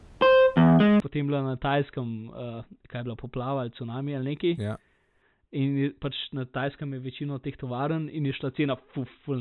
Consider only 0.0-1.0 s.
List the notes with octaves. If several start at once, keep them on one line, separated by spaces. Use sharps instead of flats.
C5
E2
G#3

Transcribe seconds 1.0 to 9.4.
potem bila na tajskem, uh, kaj je bila poplava ali tsunami ali neki. Ja. In je pač na tajskem je večino teh tovaren in je šla cena full, full